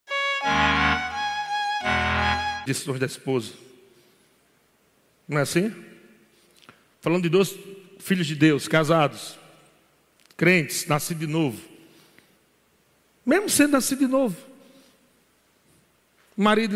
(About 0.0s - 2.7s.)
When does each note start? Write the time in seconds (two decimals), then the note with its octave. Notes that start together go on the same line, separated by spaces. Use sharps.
0.09 C#5
0.43 D#2 D#3 G#3 C#4 G#5
0.78 F#5
1.13 G#5
1.48 G#5
1.83 E2 B2 G#3 F#5
2.18 G#5